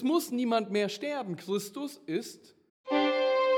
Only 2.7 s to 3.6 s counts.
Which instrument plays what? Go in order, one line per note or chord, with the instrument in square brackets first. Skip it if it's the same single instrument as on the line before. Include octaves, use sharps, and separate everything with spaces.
[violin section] D4 G4 C5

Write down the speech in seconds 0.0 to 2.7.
muss niemand mehr sterben. Christus ist